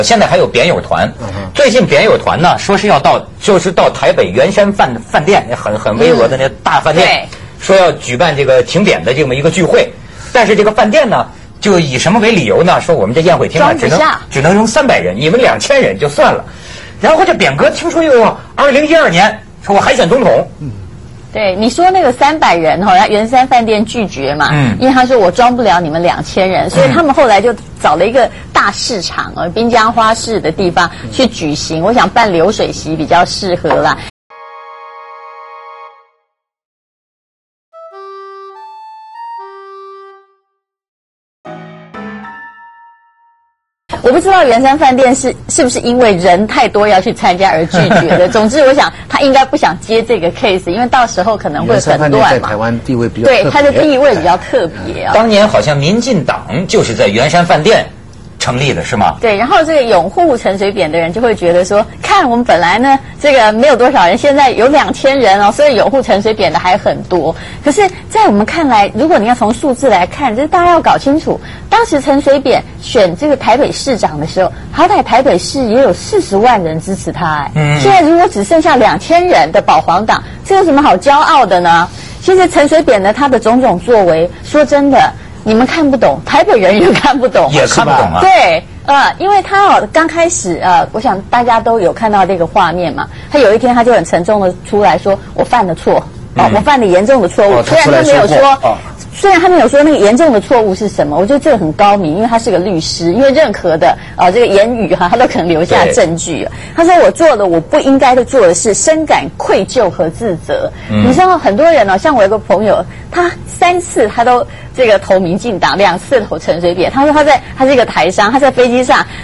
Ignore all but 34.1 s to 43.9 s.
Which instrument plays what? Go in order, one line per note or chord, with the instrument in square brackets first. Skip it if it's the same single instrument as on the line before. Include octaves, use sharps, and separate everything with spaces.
[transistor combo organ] A#4 C#5 D#5 G#5 C6 C#6
[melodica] E5
G4
A5
A#5
G4
[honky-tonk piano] A1 E3 F#4 D#5
G#1 C#2 A3 B4 E6 A6
A#5 E6 A6